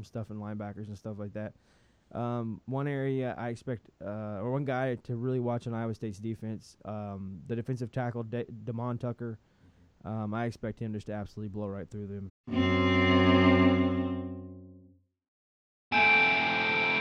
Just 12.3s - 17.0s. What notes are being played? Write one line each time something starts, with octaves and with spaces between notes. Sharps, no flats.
F#2 C4
A3 C4 G#5 G6 D7